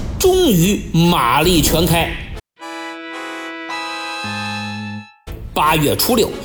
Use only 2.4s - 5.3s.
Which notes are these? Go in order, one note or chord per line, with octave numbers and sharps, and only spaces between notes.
E4 B4 D5 G#5 B5
C4 F#4 G#4
C5 G#5 B5 D#6 E6
G#2 A5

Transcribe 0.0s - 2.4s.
终于马力全开。